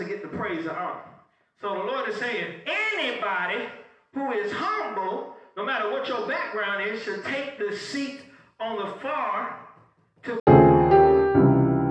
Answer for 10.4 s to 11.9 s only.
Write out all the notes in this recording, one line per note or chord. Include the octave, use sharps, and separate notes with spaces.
D#2 C#3 F3 A3 C4 G#4
G4
C#2 C3 E3 G3